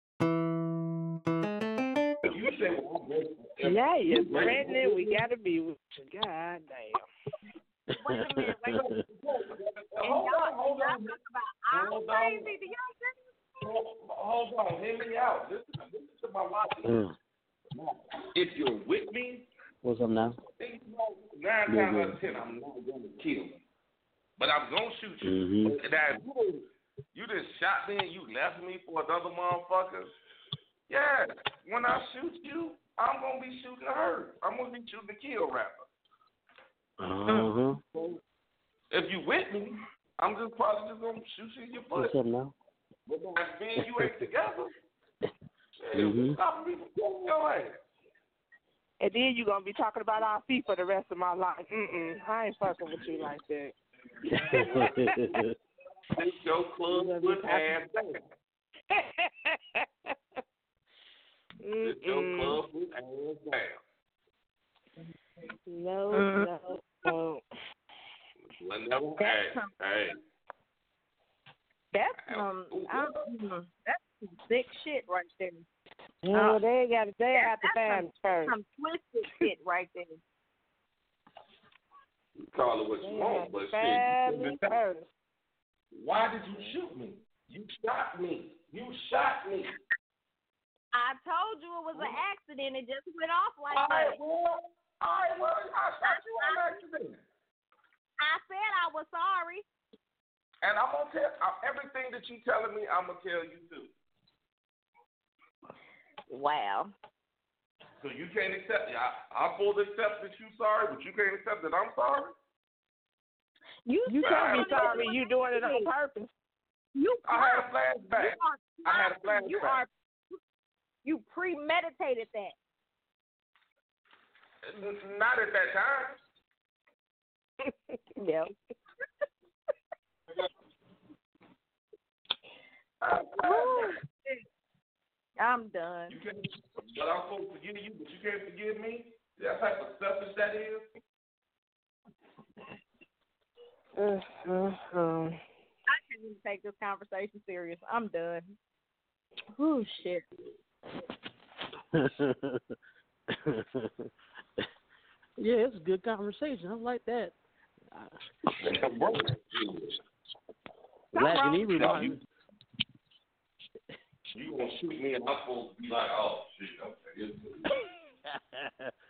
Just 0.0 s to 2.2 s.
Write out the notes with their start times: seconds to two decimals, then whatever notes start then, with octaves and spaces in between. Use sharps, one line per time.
0.21 E3
1.27 E3
1.43 G#3
1.61 A3
1.78 C4
1.96 D4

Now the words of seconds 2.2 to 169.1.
if you say, well, I'm ready- if Now you're you ready- threatening. We gotta be with you. God damn. Wait a minute, wait a minute. And Hold y'all, on, hold y'all on. talk about I'm Hold on. crazy. Do y'all think Hold hold on, hear me out. Listen, listen to my logic. Mm. If you're with me, What's up now? then you know, nine Yeah, times yeah. out of ten, I'm not going to kill you. But I'm going to shoot you. Mhm. Now, you, you just shot me and you left me for another motherfucker, yeah, when I shoot you, I'm going to be shooting her. I'm going to be shooting the kill rapper. Uh-huh. If you with me, I'm just probably just going to shoot you in your foot. What's up now? But when me and you ain't together, shit, Mhm. stop me from your ass. And then you're gonna be talking about our feet for the rest of my life. Mm-mm. I ain't fucking with you like that. Take your club foot ass. Take your club foot ass back. No, no, no. Whenever, hey, hey. that's some I, that's some sick shit right there. No, they got to. They have to That's find us first. Some twisted shit right there. You call it what you have want, but shit. first. Why did you shoot me? You shot me. You shot me. I told you it was an accident. It just went off like All right, that. well, all right, well, I shot you on accident. I said I was sorry. And I'm gonna tell uh, everything that you're telling me. I'm gonna tell you too. Wow. So you can't accept it. I, I fully accept that you're sorry, but you can't accept that I'm sorry. You, You said can't be it was sorry. You doing it on purpose. You I had a you flashback. are I had a plotting. You are you premeditated that. Not at that time. yeah. I- I- I'm done. You can't, but I'm supposed to forgive you, but you can't forgive me. That type of selfish that is. Uh, uh, um. I can't even take this conversation serious. I'm done. Oh shit. yeah, it's a good conversation. I like that. Black and Ebru, No, like- you, you gonna shoot me and I'm supposed to be like, oh shit, okay. it's-